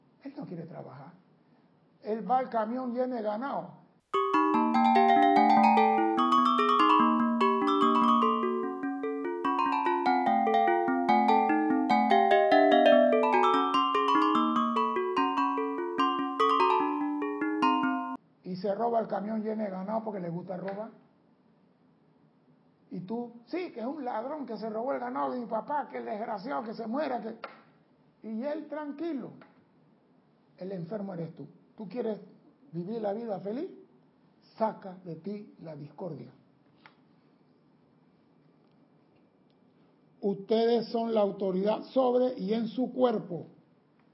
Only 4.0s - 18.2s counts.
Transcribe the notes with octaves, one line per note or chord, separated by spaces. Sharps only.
G4 C#6 D#6
D#4 B5 C#6
A#3 A5 B5
A#3 G5 A5
G5 A5
G4 F5 G5
F5 G5
D4
F5 G5
A3 F#5 G#5
G5 A5
A3
G#5 A#5
A4 G5 A5
E4
B3 C#6 D#6
C#6 D#6
B3
D6 E6
G#4 D6 E6
C#6 D#6
D#4 C6 D6
B5 C#6
A#3
A#3
G4 B5 C#6
D4
D6 E6
A#3 C#6 D#6
B5 C#6
A#3 D6
C#6 D#6
A4 C6 D6
F#4
C#4
C#4
A4
F4
C#4 B5 C#6
A#5 C6
C#4
A5 B5
F4 A5 B5
C4 F#5 G#5
A3 F5 G5
A4
F5 G5
F4
C4
A3 F#5 G#5
A4 G5 A5
D#4
C4
A3 F#5 G#5
G4 F5 G5
G4 D#5 F5
D4 E5 F#5
B3 D#5 F5
D5 E5
B3
A4
A5 B5
F#4 G#5 A#5
D6 E6
C#4 D6 E6
C#4 C6 D6
G#4 C6 D6
B5 C#6
D#4
C6 D6
A#3 D6 E6
A#3 C#6 D#6
A4 B5 C#6
F#4
C#4 A#5 C6
C#4 B5 C#6
A4
F4
C#4 C6 D6
C#4
A4 C#6 D#6
C6 D6
F#4 A#5 C6
A5 B5
D4
D4
G#4
D#4
C4 A#5 C6
C4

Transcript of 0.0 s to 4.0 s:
él no quiere trabajar. Él va al camión lleno de ganado